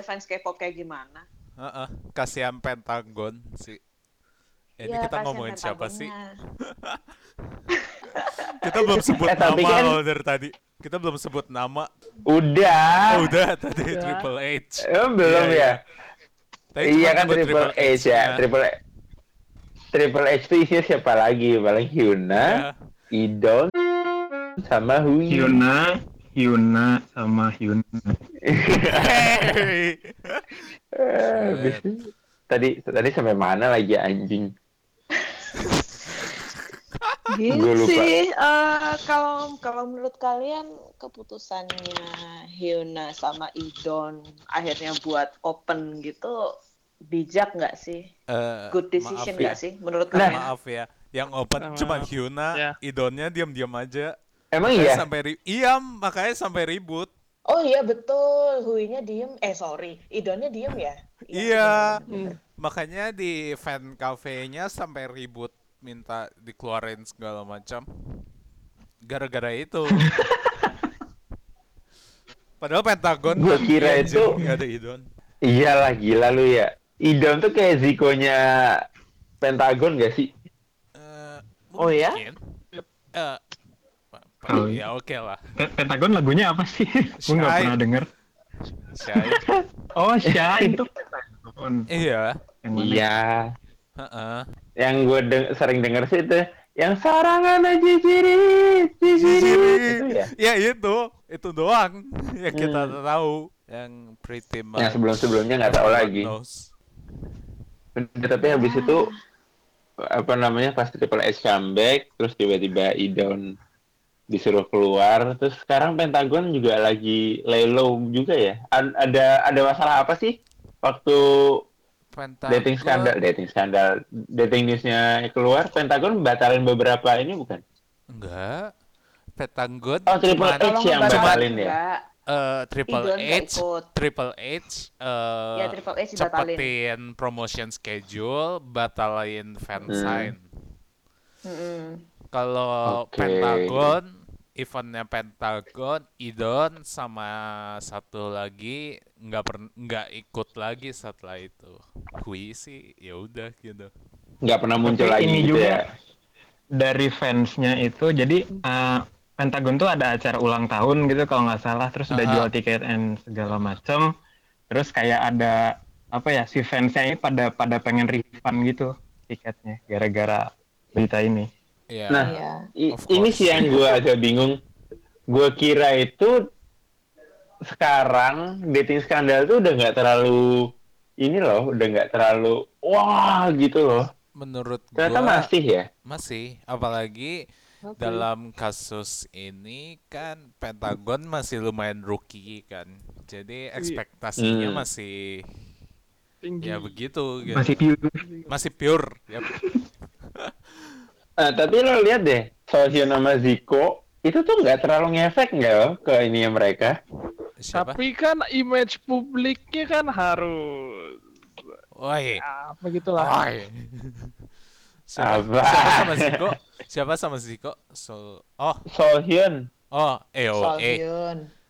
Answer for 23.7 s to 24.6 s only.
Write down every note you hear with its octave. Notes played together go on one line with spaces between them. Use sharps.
F4
F4
C#4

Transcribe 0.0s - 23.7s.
fans K-pop kayak gimana. Heeh, kasihan Pentagon sih. Ini Ya, kita ngomongin siapa sih? Kita belum sebut Eh, nama kan- loh dari tadi. Kita belum sebut nama. udah Oh, udah tadi Udah. Triple H. Emang belum Iya, ya iya. Tadi iya cuma kan Triple H ya H-nya. Triple Triple H itu isinya siapa lagi paling Hyuna Iya. Idon